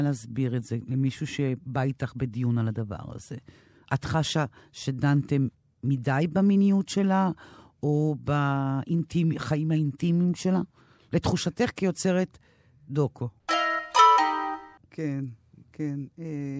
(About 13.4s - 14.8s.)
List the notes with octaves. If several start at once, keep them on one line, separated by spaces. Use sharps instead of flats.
E4 D#5 F5
A4 D5 B5 D#6
D#4 G4